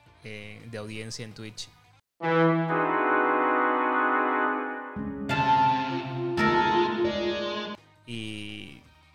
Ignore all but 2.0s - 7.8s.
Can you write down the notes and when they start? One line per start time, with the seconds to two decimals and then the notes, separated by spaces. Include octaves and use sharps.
2.22 E3
2.69 C4 D4 D#4 F#4 G#4 B4
4.96 G#3 C#4
5.29 C3 F5 A5
5.88 F4
6.37 G#3 A3 B3 D#4 A4 A#4 A#5
7.05 G#3 D5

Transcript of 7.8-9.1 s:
y